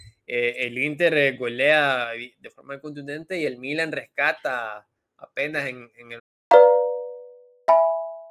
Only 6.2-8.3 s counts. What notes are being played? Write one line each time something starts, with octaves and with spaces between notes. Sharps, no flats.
B4 D5 F5 A#5
E5 G#5 B5